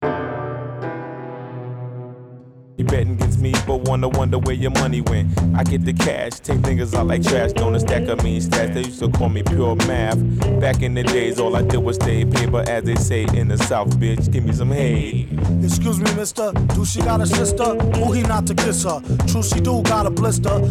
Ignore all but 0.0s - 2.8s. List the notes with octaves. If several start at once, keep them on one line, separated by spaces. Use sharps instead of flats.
F2 B2 D3 D#3 C4 D4
C3 E3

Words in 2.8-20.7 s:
You betting against me, but wanna wonder where your money went. I get the cash, take niggas out like trash, don't a stack of mean stats. They used to call me pure math. Back in the days, all I did was stay paper, as they say in the South, bitch. Give me some hay. Excuse me, mister. Do she got a sister? Who he not to kiss her? True, she do got a blister.